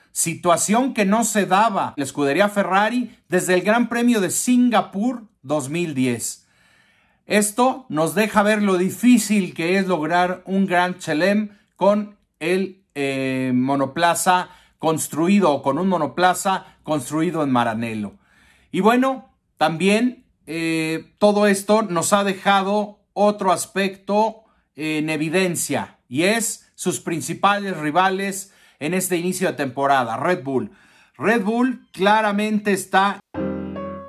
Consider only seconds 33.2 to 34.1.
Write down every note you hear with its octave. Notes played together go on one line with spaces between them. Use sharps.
F2 D#3 G3 C5
C#5